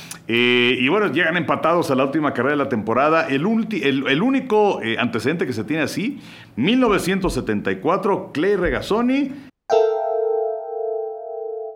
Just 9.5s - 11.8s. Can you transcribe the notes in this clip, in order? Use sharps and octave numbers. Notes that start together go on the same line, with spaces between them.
A4 A#4 E5 F5 G5